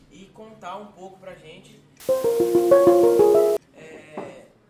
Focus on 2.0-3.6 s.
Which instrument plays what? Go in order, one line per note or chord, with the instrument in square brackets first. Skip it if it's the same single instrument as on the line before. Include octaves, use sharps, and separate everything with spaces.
[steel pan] C5
A#4
F4
F4
C#5
F4
A#4
G#4
E5